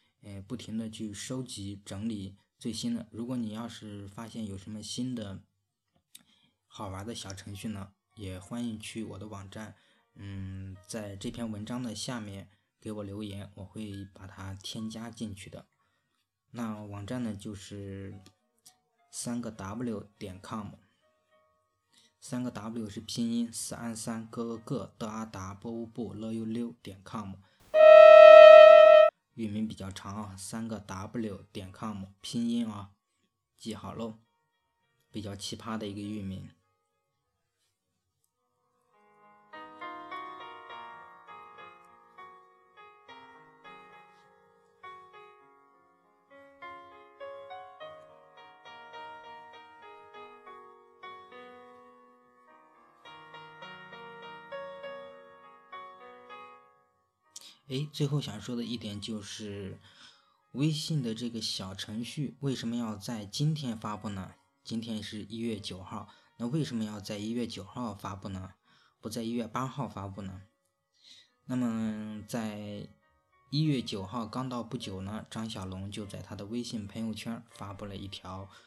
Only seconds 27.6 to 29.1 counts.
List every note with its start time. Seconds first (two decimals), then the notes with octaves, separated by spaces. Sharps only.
27.78 D#5 E5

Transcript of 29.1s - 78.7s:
域名比较长啊，三个 W 点 com 拼音啊，记好喽，比较奇葩的一个域名。哎，最后想说的一点就是，微信的这个小程序为什么要在今天发布呢？今天是一月九号，那为什么要在一月九号发布呢？不在一月八号发布呢？那么在一月九号刚到不久呢，张小龙就在他的微信朋友圈发布了一条